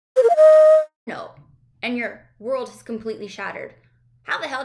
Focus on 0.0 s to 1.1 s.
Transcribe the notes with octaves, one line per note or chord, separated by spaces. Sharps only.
C5
A#4
F5
D#5